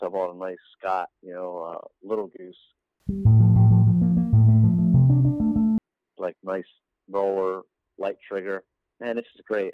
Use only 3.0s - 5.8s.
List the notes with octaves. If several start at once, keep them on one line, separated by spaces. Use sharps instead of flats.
G3
A2
F3
A2
F3
F3
A#3
A#3
A2
A3
F3
A3
C3
D4
D4
A3
A3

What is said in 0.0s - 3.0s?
I bought a nice Scott, you know, uh, Little Goose,